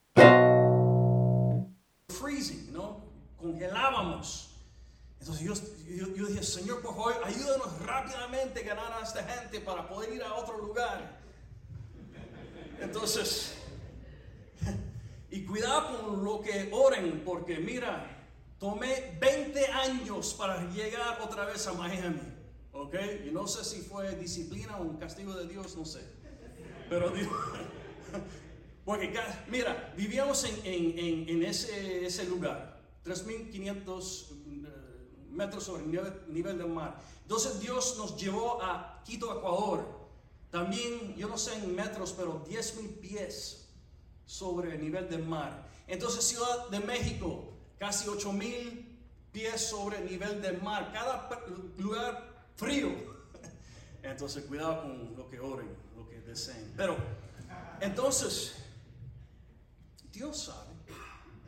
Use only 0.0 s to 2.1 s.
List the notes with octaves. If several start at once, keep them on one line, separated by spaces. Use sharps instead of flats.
B1 F#4 C5 D#5 F5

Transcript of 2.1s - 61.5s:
freezing, ¿no? Congelábamos. Entonces yo, yo, dije, Señor, por favor, ayúdanos rápidamente a ganar a esta gente para poder ir a otro lugar. Entonces, y cuidado con lo que oren, porque mira, tomé 20 años para llegar otra vez a Miami. ¿Ok? Y no sé si fue disciplina o un castigo de Dios, no sé. Pero Dios, porque mira, vivíamos en, en, en ese, ese, lugar, 3.500 eh, metros sobre el nivel, nivel del mar. Entonces Dios nos llevó a Quito, Ecuador. También, yo no sé en metros, pero 10.000 pies sobre el nivel del mar. Entonces Ciudad de México, casi 8 mil pies sobre el nivel del mar. Cada lugar frío. Entonces cuidado con lo que oren, lo que deseen. Pero entonces, Dios sabe.